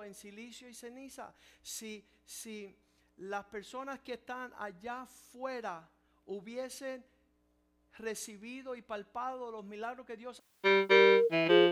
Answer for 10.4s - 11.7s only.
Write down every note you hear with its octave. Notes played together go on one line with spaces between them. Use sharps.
G3
G3 A#4
E3 E5
F3 G#4